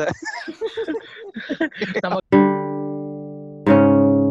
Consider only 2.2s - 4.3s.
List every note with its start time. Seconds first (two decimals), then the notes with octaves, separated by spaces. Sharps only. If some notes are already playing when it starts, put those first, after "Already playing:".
2.32 D3 G3
3.66 G#2 C#3 C#4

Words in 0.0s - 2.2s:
அதை. நம்ம